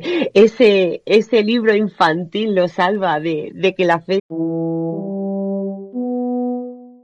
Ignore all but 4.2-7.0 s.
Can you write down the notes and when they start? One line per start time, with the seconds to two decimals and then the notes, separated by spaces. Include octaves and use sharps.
4.31 E3
4.92 G3
5.94 B3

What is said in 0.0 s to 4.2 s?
ese, ese libro infantil lo salva de, de que la,